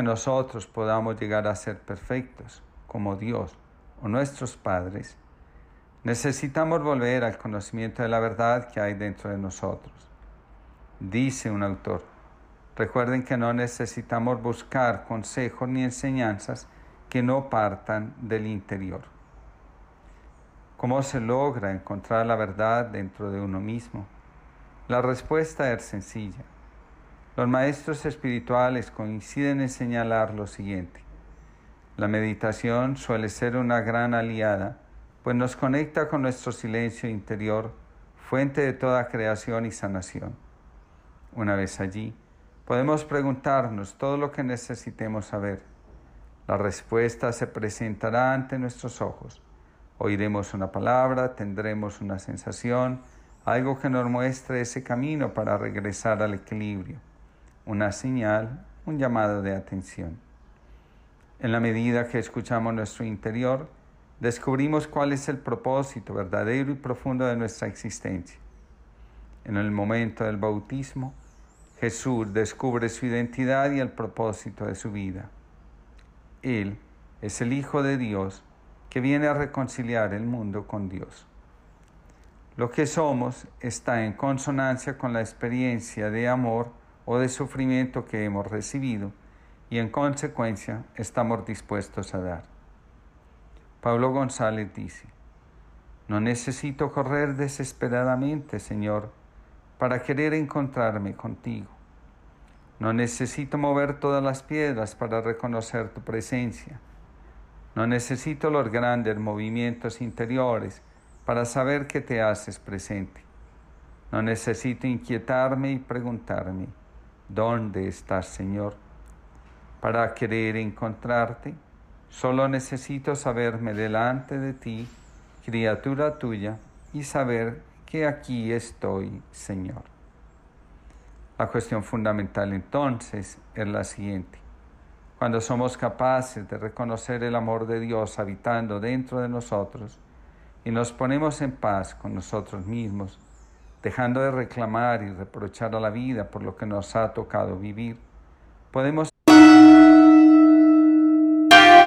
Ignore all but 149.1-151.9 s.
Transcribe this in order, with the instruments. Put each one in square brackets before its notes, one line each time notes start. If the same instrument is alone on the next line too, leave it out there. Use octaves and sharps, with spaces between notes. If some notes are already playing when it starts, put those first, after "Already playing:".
[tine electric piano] D#4 [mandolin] E5 F#5
[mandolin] F4 G4 G5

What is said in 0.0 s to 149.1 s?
nosotros podamos llegar a ser perfectos como Dios o nuestros padres, necesitamos volver al conocimiento de la verdad que hay dentro de nosotros. Dice un autor, recuerden que no necesitamos buscar consejos ni enseñanzas que no partan del interior. ¿Cómo se logra encontrar la verdad dentro de uno mismo? La respuesta es sencilla. Los maestros espirituales coinciden en señalar lo siguiente. La meditación suele ser una gran aliada, pues nos conecta con nuestro silencio interior, fuente de toda creación y sanación. Una vez allí, podemos preguntarnos todo lo que necesitemos saber la respuesta se presentará ante nuestros ojos. Oiremos una palabra, tendremos una sensación, algo que nos muestre ese camino para regresar al equilibrio, una señal, un llamado de atención. En la medida que escuchamos nuestro interior, descubrimos cuál es el propósito verdadero y profundo de nuestra existencia. En el momento del bautismo, Jesús descubre su identidad y el propósito de su vida. Él es el Hijo de Dios que viene a reconciliar el mundo con Dios. Lo que somos está en consonancia con la experiencia de amor o de sufrimiento que hemos recibido y en consecuencia estamos dispuestos a dar. Pablo González dice, no necesito correr desesperadamente, Señor, para querer encontrarme contigo. No necesito mover todas las piedras para reconocer tu presencia. No necesito los grandes movimientos interiores para saber que te haces presente. No necesito inquietarme y preguntarme, ¿dónde estás, Señor? Para querer encontrarte, solo necesito saberme delante de ti, criatura tuya, y saber que aquí estoy, Señor. La cuestión fundamental entonces es la siguiente. Cuando somos capaces de reconocer el amor de Dios habitando dentro de nosotros y nos ponemos en paz con nosotros mismos, dejando de reclamar y reprochar a la vida por lo que nos ha tocado vivir, podemos